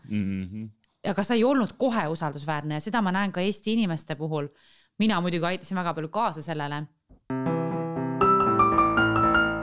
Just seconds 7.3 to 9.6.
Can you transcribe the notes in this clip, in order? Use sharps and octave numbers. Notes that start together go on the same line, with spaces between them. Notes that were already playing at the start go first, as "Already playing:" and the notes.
Already playing: C3
E3
E3
C3
G3 E6
E6
A2
D6
A1
D6
A2 F6
E6
A1
F6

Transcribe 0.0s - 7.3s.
Mhm. Aga sa ei olnud kohe usaldusväärne ja seda ma näen ka Eesti inimeste puhul. mina muidugi aitasin väga palju kaasa sellele,